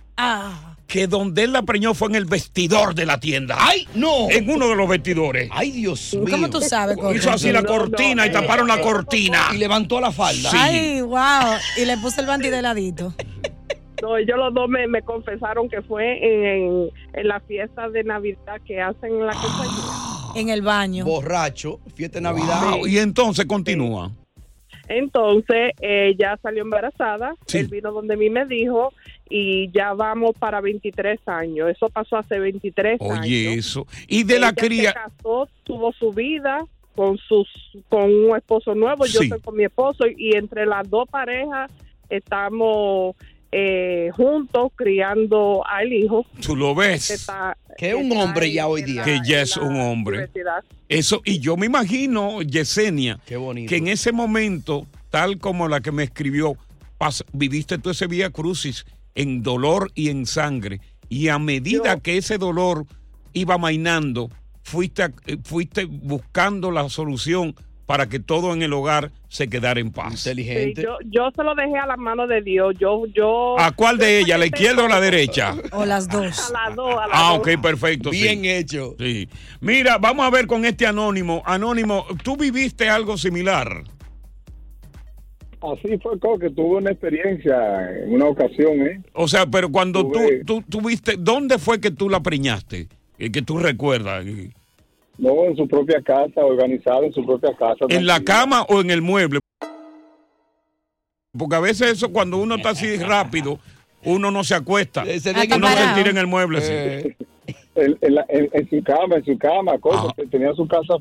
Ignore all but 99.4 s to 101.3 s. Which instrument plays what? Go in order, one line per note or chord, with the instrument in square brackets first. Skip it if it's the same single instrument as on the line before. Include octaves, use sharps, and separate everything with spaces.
[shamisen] D#4 E5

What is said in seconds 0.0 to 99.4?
Ah. Que donde él la preñó fue en el vestidor de la tienda. ¡Ay, no! En uno de los vestidores. ¡Ay, Dios mío! ¿Cómo tú sabes, Coco? Hizo así la cortina no, y taparon la cortina. Y levantó la falda. Sí. Ay, wow. Y le puse el bandido de ladito. No, ellos los dos me, me confesaron que fue en, en la fiesta de Navidad que hacen en la compañía. En el baño. Borracho, fiesta de Navidad. Wow, Y entonces continúa. Entonces, ella salió embarazada, él vino donde mí me dijo, y ya vamos para 23 años. Eso pasó hace 23 años. Oye, eso. Y de la Ella cría. Se casó, tuvo su vida con sus con un esposo nuevo, yo Sí. estoy con mi esposo y entre las dos parejas estamos eh, juntos criando al hijo. Tú lo ves. Que, está- Que es un hombre ya hoy día. la- Que ya es un hombre. Eso, y yo me imagino, Yesenia, Qué bonito. que en ese momento, tal como la que me escribió, pas- viviste tú ese vía crucis en dolor y en sangre. Y a medida que ese dolor iba mainando, fuiste, a- eh, fuiste buscando la solución para que todo en el hogar se quedara en paz. Sí, Inteligente. yo, yo se lo dejé a la mano de Dios. Yo, yo. ¿A cuál de ellas? ¿La izquierda o la derecha? O las dos. A las dos, a las Ah, dos. ok, perfecto. sí. Bien hecho. Sí. Mira, vamos a ver con este anónimo. Anónimo, ¿tú viviste algo similar? Así fue, que tuve una experiencia en una ocasión, ¿eh? O sea, pero cuando tú, Tuve- tú, tú viste, ¿dónnde fue que tú la preñaste? Eh, que tú recuerdas. Eh, No, en su propia casa, organizado en su propia casa. ¿En la cama o en el mueble?